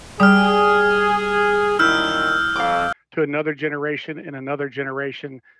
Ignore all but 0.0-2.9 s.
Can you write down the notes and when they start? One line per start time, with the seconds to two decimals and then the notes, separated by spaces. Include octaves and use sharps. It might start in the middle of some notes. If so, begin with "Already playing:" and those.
0.20 G3 G#4 D#6 F6
1.79 F#2 A#2 D#3 E4 E6 F6 G6
2.56 F2 F5 D6